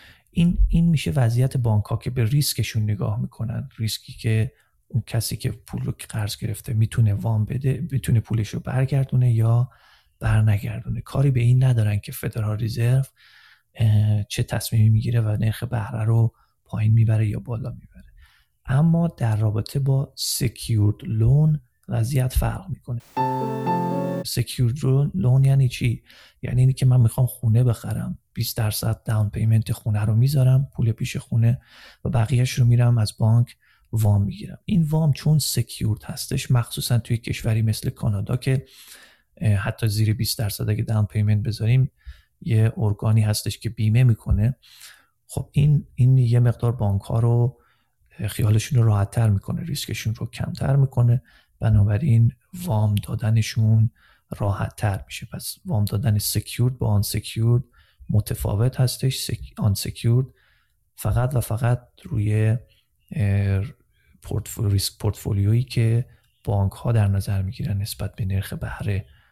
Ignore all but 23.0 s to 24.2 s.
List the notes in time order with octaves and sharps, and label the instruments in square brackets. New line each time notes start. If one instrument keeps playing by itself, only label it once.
[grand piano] C3 A5
A3
F3 A5
C#4